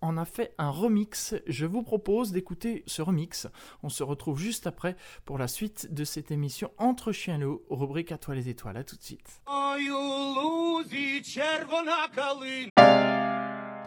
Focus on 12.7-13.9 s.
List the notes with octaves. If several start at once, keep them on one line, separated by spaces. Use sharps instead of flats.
C3 G#3 D5 F5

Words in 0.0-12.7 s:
en a fait un remix. Je vous propose d'écouter ce remix. Retrouve juste après pour la suite de cette émission Entre chiens loups, rubrique à toi les étoiles. À tout de suite.